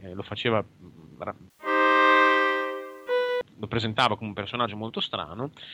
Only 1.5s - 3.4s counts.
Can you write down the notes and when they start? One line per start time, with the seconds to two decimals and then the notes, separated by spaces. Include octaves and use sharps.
1.64 D#4 G4 C5
3.08 B4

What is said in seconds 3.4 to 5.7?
lo presentava come un personaggio molto strano